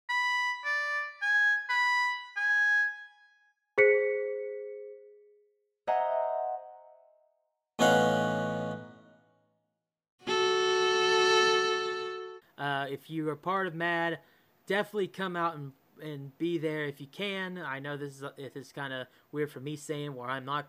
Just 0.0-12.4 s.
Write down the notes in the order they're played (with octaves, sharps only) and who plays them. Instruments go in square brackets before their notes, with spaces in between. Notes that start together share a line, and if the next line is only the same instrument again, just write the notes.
[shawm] B5
D5
G#5
B5
G#5
[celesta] G#4 C5 B6 C#7
[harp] C5 D#5 E5 F#5 G#5 A#5
[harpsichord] A1 B3 C#4 D#4 F5 F#5
[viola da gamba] F#4 A4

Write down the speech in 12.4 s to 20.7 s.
uh, if you are part of MAD, definitely come out and, and be there if you can. I know this is, this is kind of weird for me saying where I'm not